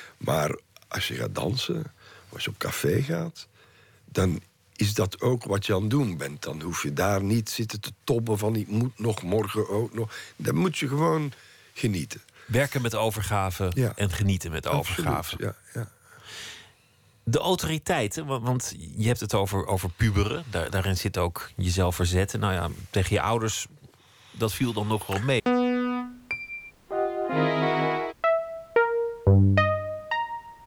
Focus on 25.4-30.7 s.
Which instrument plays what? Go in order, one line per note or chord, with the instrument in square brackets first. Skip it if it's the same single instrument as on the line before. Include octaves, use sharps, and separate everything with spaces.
[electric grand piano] B3
D7
[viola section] F4 [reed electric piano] G4 D#5 F#5
[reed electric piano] D#3 C4 [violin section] E4 G#4 [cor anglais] F4 [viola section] A#4 D#5
[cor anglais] F#4
[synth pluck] E5
A#4
G2
D#5
A#5